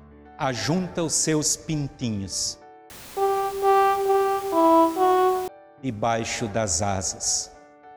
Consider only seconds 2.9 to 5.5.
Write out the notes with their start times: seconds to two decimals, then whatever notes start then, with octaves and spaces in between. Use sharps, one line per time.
3.17 G4
3.63 G4
4.07 G4
4.53 E4
4.97 F#4